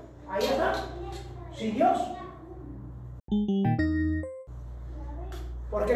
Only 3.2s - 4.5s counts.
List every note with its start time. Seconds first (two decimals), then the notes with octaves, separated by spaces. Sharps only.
3.28 G#1 G#3
3.48 G3
3.65 A#2 D#3 G5
3.79 E2 D#4 A#6
4.23 C5